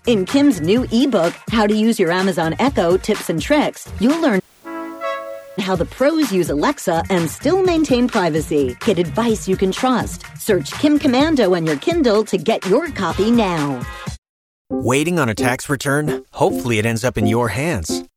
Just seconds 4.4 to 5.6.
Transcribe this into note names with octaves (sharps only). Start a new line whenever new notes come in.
A3 C#4 E4
C#5 E5